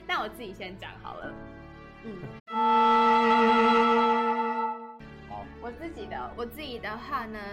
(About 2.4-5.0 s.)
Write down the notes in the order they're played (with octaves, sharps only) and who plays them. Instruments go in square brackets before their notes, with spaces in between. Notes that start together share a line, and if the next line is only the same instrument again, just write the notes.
[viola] A#3 E5 [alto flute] A5